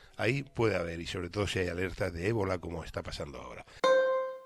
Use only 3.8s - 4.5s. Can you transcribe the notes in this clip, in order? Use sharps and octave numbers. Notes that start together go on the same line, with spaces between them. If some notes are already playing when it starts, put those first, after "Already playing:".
C5